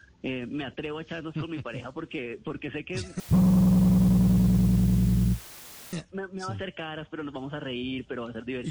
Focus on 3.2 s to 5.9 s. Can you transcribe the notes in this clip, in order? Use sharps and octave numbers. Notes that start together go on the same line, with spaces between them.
A#1 E3 F#3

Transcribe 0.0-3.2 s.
eh, me atrevo a echarnos con mi pareja porque porque sé que